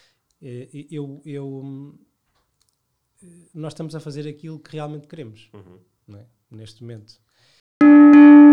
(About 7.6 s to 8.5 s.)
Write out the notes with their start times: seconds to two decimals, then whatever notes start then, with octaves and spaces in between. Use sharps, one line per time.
7.81 D4
8.13 D4